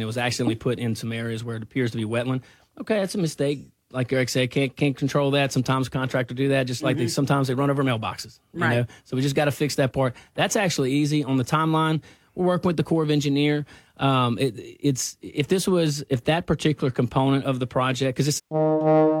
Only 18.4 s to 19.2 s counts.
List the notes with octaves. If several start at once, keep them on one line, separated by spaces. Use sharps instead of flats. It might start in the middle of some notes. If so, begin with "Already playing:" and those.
D#3
D#3